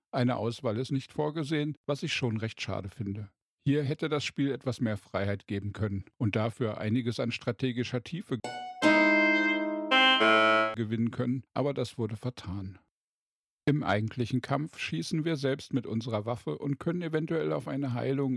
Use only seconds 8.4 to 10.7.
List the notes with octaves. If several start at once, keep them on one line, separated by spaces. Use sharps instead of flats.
F#5
G#3 D#4 E4 C5
C4
A2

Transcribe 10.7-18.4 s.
gewinnen können, aber das wurde vertan. Im eigentlichen Kampf schießen wir selbst mit unserer Waffe und können eventuell auf eine Heilung